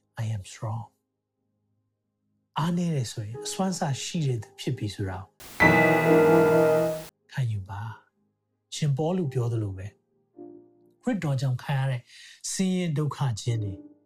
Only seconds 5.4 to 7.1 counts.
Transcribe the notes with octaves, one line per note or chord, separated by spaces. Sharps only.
B1 D#3 E3 B6
G#2 D4 A#4
D#5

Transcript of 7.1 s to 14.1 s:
ခံယူပါရှင်ပေါလုပြောသလိုပဲခရစ်တော်ကြောင့်ခံရတဲ့ဆင်းရဲဒုက္ခခြင်းတွေ